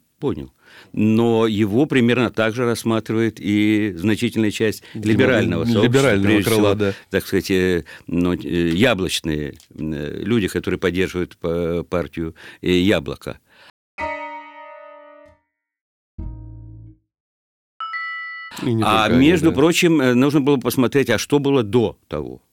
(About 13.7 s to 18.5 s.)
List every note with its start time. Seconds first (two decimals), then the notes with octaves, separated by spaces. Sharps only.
13.98 D4 D#5 A#5 B6 C#7 D#7
16.19 A1 D#4
17.80 E6
17.93 B6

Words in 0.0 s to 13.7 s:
понял. Но его примерно так же рассматривает и значительная часть либерального сообщества. Либерального крыла, всего, да. Так сказать, э, ну, яблочные люди, которые поддерживают партию «Яблоко».